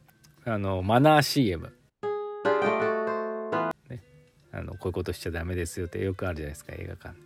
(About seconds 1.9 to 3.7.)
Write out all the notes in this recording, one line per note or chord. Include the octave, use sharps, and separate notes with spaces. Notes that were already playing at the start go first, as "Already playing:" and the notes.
G#4
D4 F4 G4 G#4
A3 F4 D#5 G5
F#4 A4
C5
E3 B3 F4